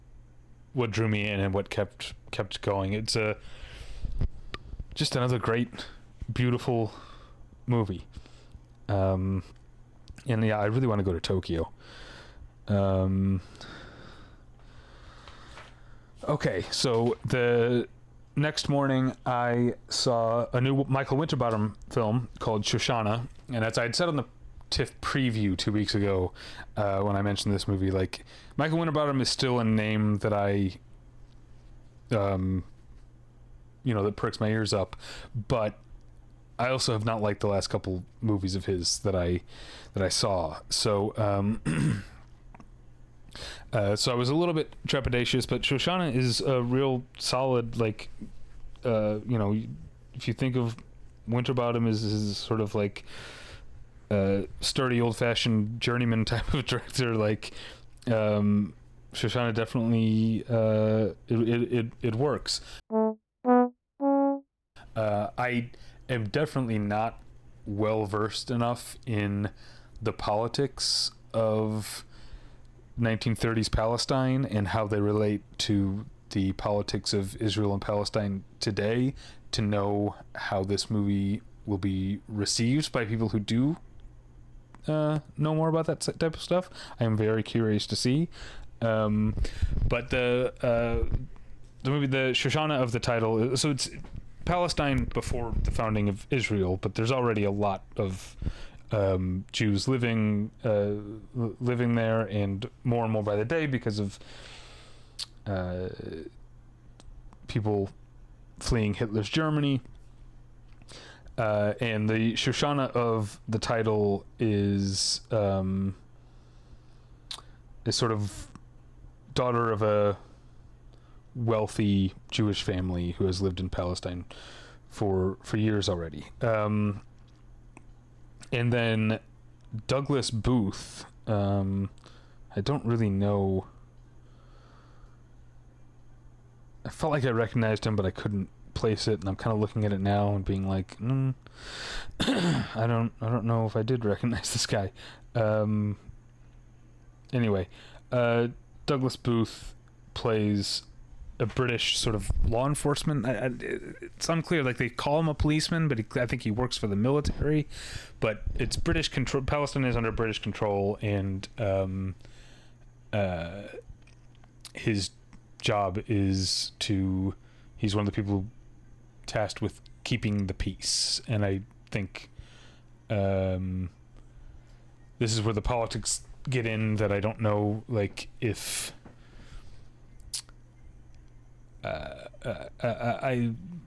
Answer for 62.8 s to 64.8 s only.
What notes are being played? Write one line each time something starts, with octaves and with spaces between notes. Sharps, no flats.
A3
B3
C#4